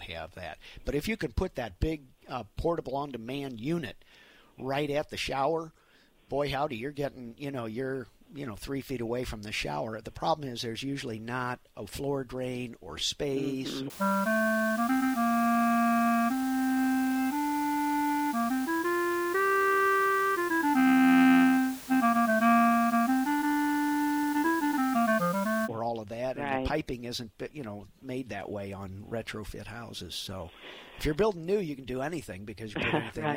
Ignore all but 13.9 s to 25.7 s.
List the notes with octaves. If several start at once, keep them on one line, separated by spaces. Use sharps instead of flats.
G3
A3
A#3
C4
C4
A#3
C4
D4
A#3
C4
E4
F4
G4
F4
E4
D4
C4
C4
A#3
A#3
A3
A#3
A#3
C4
D4
D4
D4
E4
D4
D4
C4
A#3
A3
F3
G3
A3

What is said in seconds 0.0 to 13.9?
have that but if you can put that big uh, portable on demand unit right at the shower boy howdy you're getting you know you're you know three feet away from the shower the problem is there's usually not a floor drain or space Mhm.